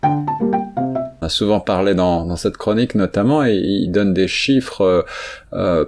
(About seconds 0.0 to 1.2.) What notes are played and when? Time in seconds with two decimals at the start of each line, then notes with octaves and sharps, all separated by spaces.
0.03 D3 G5
0.27 A5
0.40 G3 A#3
0.53 G5
0.77 C3 F5
0.95 E5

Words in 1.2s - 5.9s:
a souvent parlé dans, dans cette chronique notamment, et il donne des chiffres, euh, euh